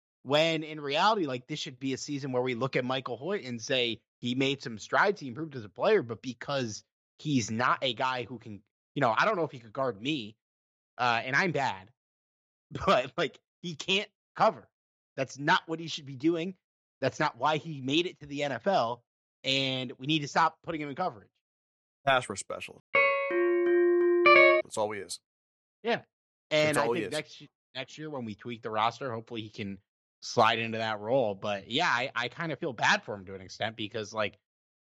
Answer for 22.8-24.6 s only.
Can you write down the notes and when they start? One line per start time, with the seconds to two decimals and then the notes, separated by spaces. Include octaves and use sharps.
22.95 A#4 C#5
23.31 F4
23.66 F4
24.01 F4
24.26 D5
24.35 C#5 D#5